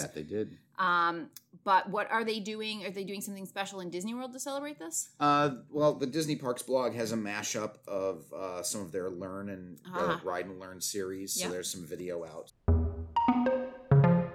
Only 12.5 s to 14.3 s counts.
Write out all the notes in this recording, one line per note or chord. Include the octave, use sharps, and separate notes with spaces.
E2
A#5
B3
C5
C#3
F3